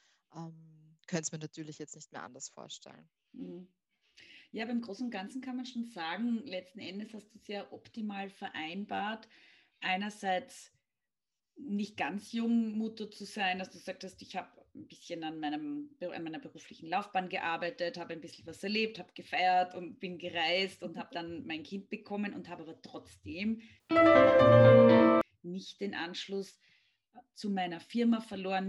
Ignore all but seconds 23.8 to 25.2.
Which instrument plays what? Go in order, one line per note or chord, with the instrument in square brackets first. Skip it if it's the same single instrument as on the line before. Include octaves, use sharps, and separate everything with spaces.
[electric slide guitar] E4 [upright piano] E5
[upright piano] D5
[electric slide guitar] C4 [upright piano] C5
[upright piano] C5
[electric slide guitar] A#2 [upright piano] D5
[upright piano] C5
[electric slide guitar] A#3 [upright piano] C5
[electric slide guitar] E4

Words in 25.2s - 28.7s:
nicht den Anschluss zu meiner Firma verloren,